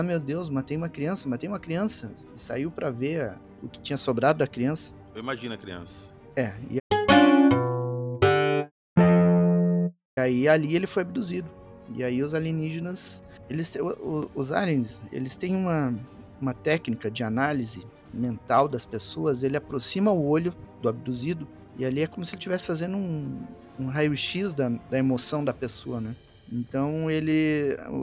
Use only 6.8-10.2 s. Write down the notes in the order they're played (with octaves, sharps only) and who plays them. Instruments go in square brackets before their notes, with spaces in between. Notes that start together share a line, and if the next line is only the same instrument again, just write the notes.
[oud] G#4
C#4 D4 F4
B2
D3 G4
[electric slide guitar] F3 A4 D#5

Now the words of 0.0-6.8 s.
Ah, meu Deus, matei uma criança, matei uma criança. E saiu para ver o que tinha sobrado da criança. Eu imagino a criança. É, e